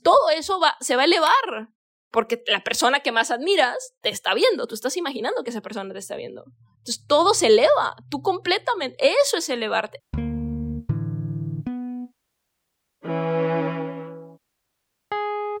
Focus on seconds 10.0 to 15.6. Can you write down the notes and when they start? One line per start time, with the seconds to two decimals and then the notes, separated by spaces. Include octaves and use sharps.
10.14 D2 A#3
10.89 A2 D3 E3
11.67 B3
13.05 E3 C#4
15.12 G#4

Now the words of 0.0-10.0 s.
Todo eso va, se va a elevar, porque la persona que más admiras te está viendo, tú estás imaginando que esa persona te está viendo. Entonces todo se eleva, tú completamente, eso es elevarte,